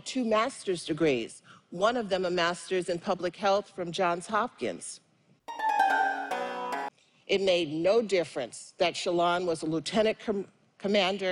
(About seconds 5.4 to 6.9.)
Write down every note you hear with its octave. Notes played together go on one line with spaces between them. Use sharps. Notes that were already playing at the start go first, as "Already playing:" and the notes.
A#5
A5
G#5
G5
C#3 F#5
F#3 B3
C#3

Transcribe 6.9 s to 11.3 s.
It made no difference that Shalon was a lieutenant com commander